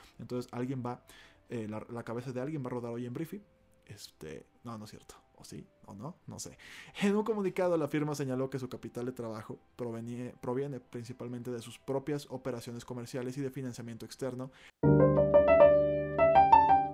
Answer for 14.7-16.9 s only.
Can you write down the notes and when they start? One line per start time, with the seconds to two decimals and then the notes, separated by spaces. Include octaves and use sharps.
14.83 D2 D3 G3 A#4
15.00 C5
15.17 D5
15.34 D5
15.48 E5
15.60 D5
16.18 E5
16.35 G5
16.52 A5
16.69 G5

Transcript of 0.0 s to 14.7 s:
Entonces alguien va, eh, la, cabeza de alguien va a rodar hoy en Briefy. Este, no, no es cierto. ¿O sí? ¿O no? No sé. En un comunicado, la firma señaló que su capital de trabajo proviene, proviene principalmente de sus propias operaciones comerciales y de financiamiento externo